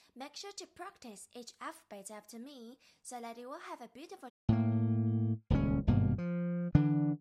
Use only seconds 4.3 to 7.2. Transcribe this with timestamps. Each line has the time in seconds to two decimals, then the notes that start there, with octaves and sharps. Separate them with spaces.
4.49 A2 A#3
5.50 D#1 C#2 B2 C#4
5.87 G#1 G2 B2 A#3
6.18 F3
6.75 D3 E3 D4